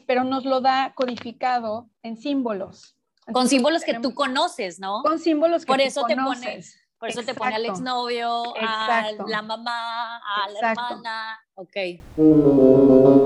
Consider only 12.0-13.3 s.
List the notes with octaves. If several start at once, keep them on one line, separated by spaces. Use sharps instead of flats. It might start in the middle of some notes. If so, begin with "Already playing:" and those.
D#3
D3
C#3
C3
C#3
C3
C#3